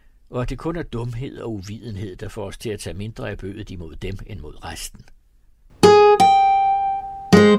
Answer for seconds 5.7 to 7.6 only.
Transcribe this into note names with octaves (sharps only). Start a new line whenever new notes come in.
G#4
G5
G#3 C5